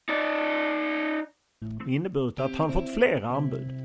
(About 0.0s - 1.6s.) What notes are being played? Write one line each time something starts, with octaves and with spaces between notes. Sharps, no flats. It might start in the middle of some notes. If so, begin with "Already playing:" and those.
D#4 D5